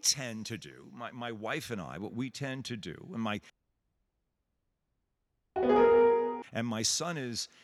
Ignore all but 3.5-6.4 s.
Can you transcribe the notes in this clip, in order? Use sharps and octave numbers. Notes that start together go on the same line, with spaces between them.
F#4
B3
G#4
A#4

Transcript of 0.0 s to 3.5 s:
tend to do, my, my wife and I, what we tend to do, and my